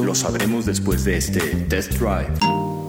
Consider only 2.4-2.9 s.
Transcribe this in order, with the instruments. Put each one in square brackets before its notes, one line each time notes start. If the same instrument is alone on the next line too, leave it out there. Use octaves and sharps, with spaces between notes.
[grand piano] G2 D#3 G3 A#3 F4 [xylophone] A#5